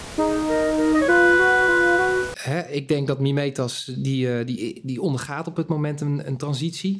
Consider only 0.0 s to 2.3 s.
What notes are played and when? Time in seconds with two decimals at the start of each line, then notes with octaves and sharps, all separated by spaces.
0.18 D#4 G#4
0.48 A#4
0.78 A#4
0.94 D#5
1.01 C#5
1.08 F4 B4
1.39 F#4
1.68 F4
1.98 F#4